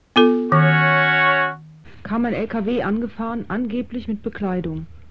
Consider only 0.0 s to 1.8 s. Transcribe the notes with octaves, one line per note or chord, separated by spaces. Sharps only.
B3 F4 A4
D#3 C#4 F#4 C#5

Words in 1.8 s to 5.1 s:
kam ein LKW angefahren, angeblich mit Bekleidung.